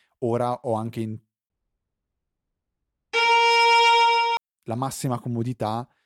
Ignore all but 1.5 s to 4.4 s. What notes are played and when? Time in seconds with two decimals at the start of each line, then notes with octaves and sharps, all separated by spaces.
3.13 A#4